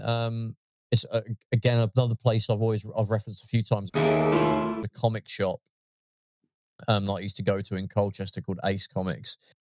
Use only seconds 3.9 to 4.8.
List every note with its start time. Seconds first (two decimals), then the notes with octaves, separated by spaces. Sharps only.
3.95 D#2 G#4 A4 E5
4.32 A3 E4 F4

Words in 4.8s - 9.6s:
A comic shop. Um, that I used to go to in Colchester called Ace Comics.